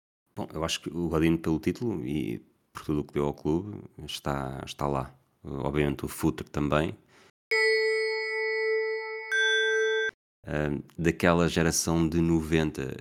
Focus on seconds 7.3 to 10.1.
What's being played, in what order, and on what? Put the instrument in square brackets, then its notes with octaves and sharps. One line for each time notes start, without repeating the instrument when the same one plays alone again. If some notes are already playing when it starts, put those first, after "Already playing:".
[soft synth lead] A4 [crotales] B6 C#7
[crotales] G6